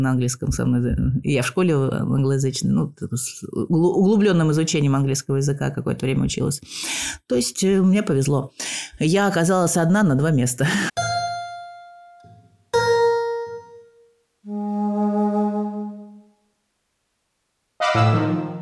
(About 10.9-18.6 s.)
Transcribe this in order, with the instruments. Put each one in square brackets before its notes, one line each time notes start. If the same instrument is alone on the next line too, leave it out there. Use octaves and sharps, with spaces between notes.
[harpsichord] F5
A#4
[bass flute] G#3
[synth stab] D#5 F5 F#5 B5 D6 E6
A2 E6
D#3 F3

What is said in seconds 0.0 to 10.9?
на английском со мной, я в школе англоязычной, ну, с углубленным изучением английского языка какое-то время училась. То есть э, мне повезло. Я оказалась одна на два места.